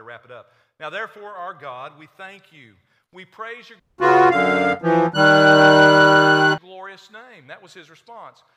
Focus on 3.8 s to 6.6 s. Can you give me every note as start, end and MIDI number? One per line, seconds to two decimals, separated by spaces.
4.01 4.29 49
4.01 4.29 59
4.01 4.29 65
4.01 4.29 66
4.31 4.73 42
4.31 4.73 50
4.31 4.73 77
4.82 5.06 52
4.82 5.06 53
5.14 6.53 51
5.14 6.53 55
5.14 6.53 90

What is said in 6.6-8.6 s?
glorious name. That was his response.